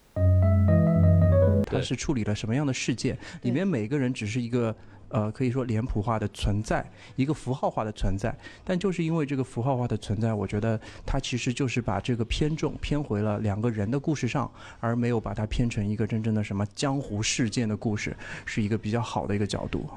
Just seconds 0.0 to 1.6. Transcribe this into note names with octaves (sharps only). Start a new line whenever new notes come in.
F#2 D#5
G#3 E5
E3 D#5
E5
F#2
D#5
D#2 D#5
C#5
B4
G#3